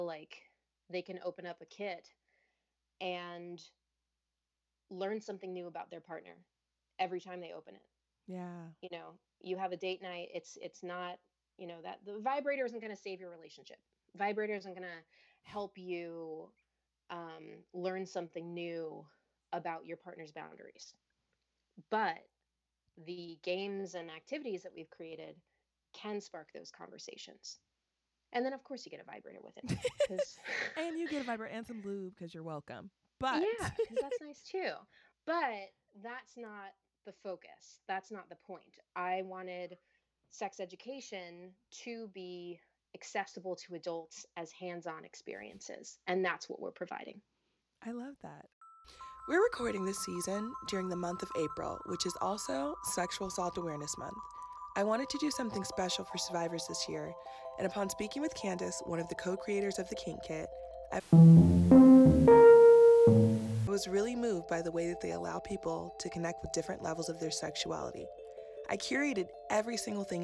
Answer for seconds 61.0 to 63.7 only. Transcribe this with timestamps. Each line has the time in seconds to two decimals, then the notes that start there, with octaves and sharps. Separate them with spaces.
61.13 E3
61.37 F2
61.71 C4
62.05 D#2
62.28 A#4
63.07 A2